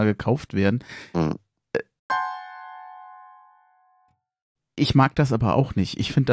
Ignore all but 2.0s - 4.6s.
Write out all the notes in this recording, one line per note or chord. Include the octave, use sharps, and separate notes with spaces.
F#5 G#5 A5 C6 G6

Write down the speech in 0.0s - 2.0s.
gekauft werden. Äh,